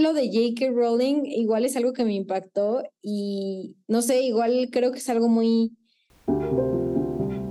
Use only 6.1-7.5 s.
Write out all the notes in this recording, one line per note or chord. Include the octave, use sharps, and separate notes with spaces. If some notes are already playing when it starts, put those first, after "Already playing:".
D2 G4
A#4
C3
C5
F3
D2
C2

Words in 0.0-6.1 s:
lo de J.K. Rowling, igual es algo que me impactó y no sé, igual creo que es algo muy,